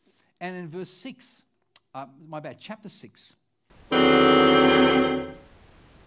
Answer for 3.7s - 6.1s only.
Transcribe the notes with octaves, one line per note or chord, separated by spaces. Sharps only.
E2 D3 D#3 F#3 C4